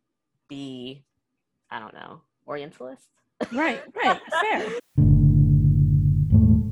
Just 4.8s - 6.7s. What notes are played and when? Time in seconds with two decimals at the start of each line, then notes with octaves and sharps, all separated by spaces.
4.98 F#1 A2 D3
6.30 D#1 G#2 A3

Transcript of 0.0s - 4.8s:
be I don't know Orientalist. right, right. Fair.